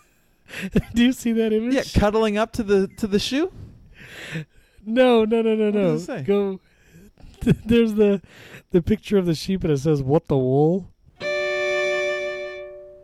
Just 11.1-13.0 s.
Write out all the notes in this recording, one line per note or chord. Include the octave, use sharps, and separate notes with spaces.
F#4 D5